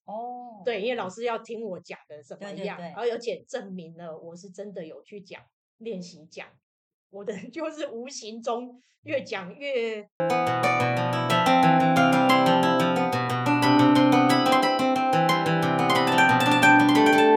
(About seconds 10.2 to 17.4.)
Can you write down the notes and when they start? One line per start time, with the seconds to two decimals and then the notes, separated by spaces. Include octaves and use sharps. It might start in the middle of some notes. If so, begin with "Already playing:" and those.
Already playing: E3 C5
10.30 B3
10.47 B2
10.63 B3 D5
10.80 B2
10.97 F3
11.13 E4
11.30 F3 E5
11.46 C4
11.63 E3
11.80 E3
11.96 C3 F5
12.12 G3 F5
12.29 E4 C6
12.46 F3
12.63 E4
12.80 F3
12.96 B3
13.13 B2
13.30 B2
13.46 D4
13.62 C3 B5
13.79 C3
13.95 C3 C6
14.12 B3
14.29 E4 B5
14.46 C4
14.52 C6
14.62 C4 B5
14.79 C4
14.96 C4
15.13 E3
15.29 G3 C6
15.46 E3
15.62 C3
15.79 B3
15.90 C6
15.95 C3 B5
16.07 F3 A5
16.18 G5
16.29 B2
16.40 A5
16.46 D4
16.51 A5
16.62 G3 G5
16.79 G3
16.88 C6
16.95 A3 B5
17.06 G5
17.13 A3
17.18 A5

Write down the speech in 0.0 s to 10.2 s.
哦，对，因为老师要听我讲的怎么样，而且证明了我是真的有去讲练习讲，我的就是无形中越讲越，